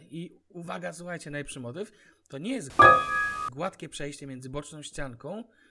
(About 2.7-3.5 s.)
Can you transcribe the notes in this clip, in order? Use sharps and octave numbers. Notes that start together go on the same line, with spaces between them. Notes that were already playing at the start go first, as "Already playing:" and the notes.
D6 D#6 G#6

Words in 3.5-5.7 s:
gładkie przejście między boczną ścianką,